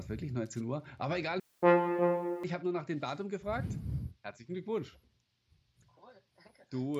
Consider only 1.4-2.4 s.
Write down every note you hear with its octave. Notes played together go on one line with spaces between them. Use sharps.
F3
F3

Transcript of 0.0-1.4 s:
es wirklich 19 Uhr? Aber egal,